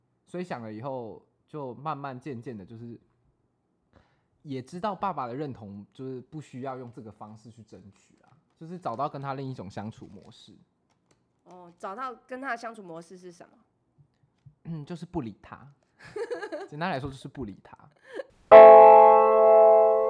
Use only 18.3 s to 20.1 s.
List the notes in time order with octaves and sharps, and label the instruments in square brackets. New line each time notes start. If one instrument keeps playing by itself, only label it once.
[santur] A3 C5 E5 G#5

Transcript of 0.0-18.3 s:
所以想了以后，就慢慢渐渐的，就是也知道爸爸的认同，就是不需要用这个方式去争取啊，就是找到跟他另一种相处模式，哦，找到跟他的相处模式是什么？嗯，就是不理他。简单来说，就是不理他。